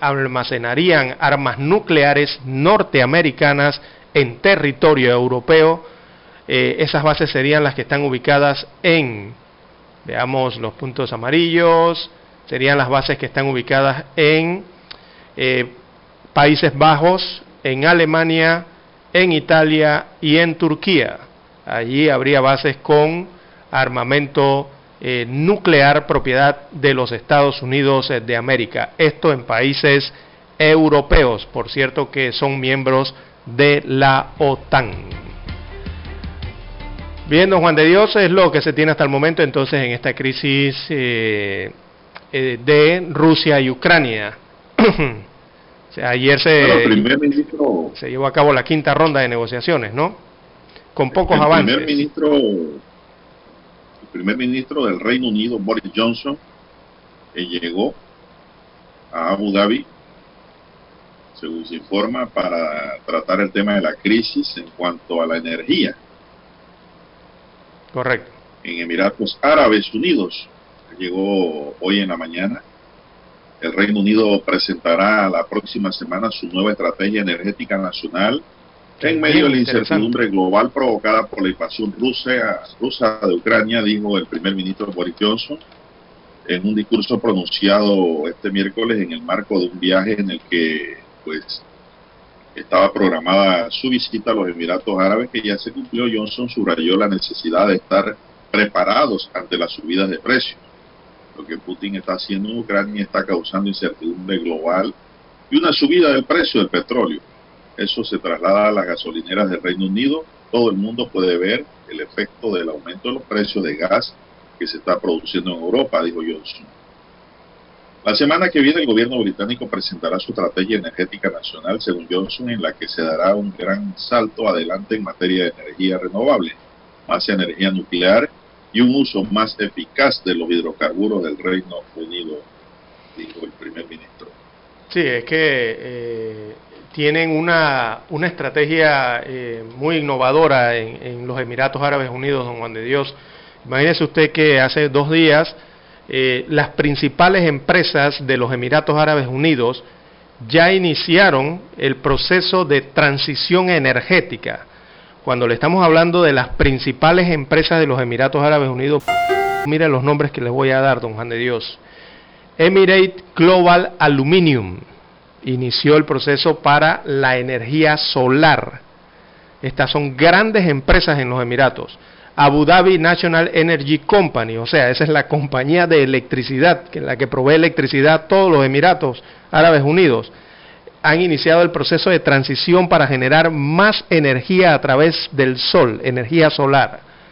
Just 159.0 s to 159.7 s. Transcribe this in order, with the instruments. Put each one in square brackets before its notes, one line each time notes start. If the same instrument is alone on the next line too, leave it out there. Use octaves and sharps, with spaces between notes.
[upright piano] F5
G4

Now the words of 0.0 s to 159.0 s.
almacenarían armas nucleares norteamericanas en territorio europeo, eh, esas bases serían las que están ubicadas en, veamos los puntos amarillos, serían las bases que están ubicadas en eh, Países Bajos, en Alemania, en Italia y en Turquía. Allí habría bases con armamento eh, nuclear propiedad de los Estados Unidos eh, de América. Esto en países europeos, por cierto que son miembros de la OTAN. Bien, don Juan de Dios, es lo que se tiene hasta el momento entonces en esta crisis eh, de Rusia y Ucrania. ayer se, se llevó a cabo la quinta ronda de negociaciones, ¿no? Con pocos el avances. Primer ministro, el primer ministro del Reino Unido, Boris Johnson, que llegó a Abu Dhabi, según se informa, para tratar el tema de la crisis en cuanto a la energía. Correcto. En Emiratos Árabes Unidos. Llegó hoy en la mañana el Reino Unido presentará la próxima semana su nueva estrategia energética nacional en medio de la incertidumbre global provocada por la invasión rusa, rusa de Ucrania, dijo el primer ministro Boris Johnson en un discurso pronunciado este miércoles en el marco de un viaje en el que pues estaba programada su visita a los Emiratos Árabes que ya se cumplió. Johnson subrayó la necesidad de estar preparados ante las subidas de precios lo que Putin está haciendo en Ucrania está causando incertidumbre global y una subida del precio del petróleo. Eso se traslada a las gasolineras del Reino Unido. Todo el mundo puede ver el efecto del aumento de los precios de gas que se está produciendo en Europa, dijo Johnson. La semana que viene el gobierno británico presentará su estrategia energética nacional, según Johnson, en la que se dará un gran salto adelante en materia de energía renovable, más energía nuclear y un uso más eficaz de los hidrocarburos del Reino Unido, dijo el primer ministro. Sí, es que eh, tienen una, una estrategia eh, muy innovadora en, en, los Emiratos Árabes Unidos, don Juan de Dios. Imagínese usted que hace dos días eh, las principales empresas de los Emiratos Árabes Unidos ya iniciaron el proceso de transición energética. Cuando le estamos hablando de las principales empresas de los Emiratos Árabes Unidos,